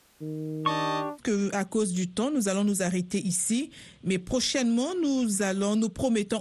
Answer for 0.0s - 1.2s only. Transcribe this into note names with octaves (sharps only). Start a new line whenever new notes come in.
D#3
D4 G4 D#5 A5 C#6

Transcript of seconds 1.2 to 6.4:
que à cause du temps, nous allons nous arrêter ici. Mais prochainement, nous allons, nous promettons